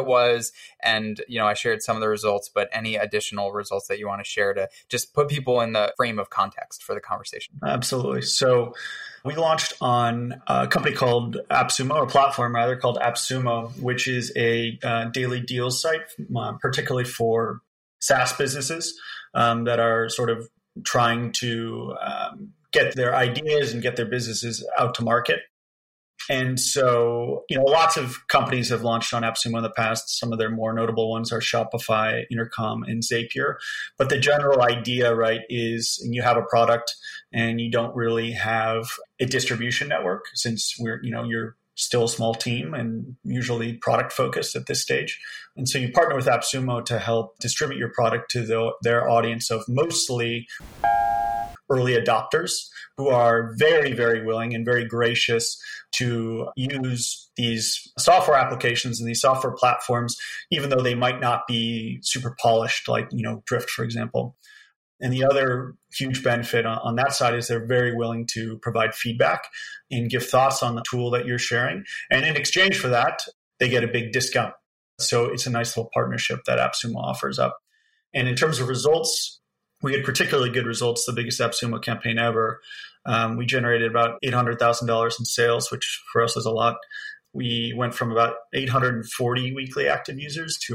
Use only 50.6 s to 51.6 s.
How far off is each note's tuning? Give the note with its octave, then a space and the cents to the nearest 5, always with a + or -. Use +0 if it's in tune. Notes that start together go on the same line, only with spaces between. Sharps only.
F5 +0 G#5 -45